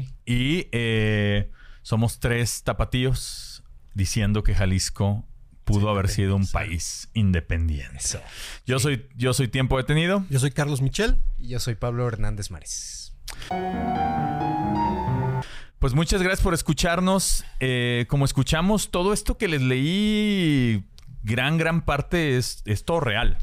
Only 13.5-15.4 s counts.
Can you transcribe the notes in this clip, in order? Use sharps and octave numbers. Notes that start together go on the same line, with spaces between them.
F#3 F#5
D#2
F#5
D#2 G5
D3
D#3 G#5
C#2
A#5
F#3 A5
C3
A5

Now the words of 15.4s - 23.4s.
Pues muchas gracias por escucharnos. Eh, como escuchamos, todo esto que les leí, gran, gran parte es, es todo real.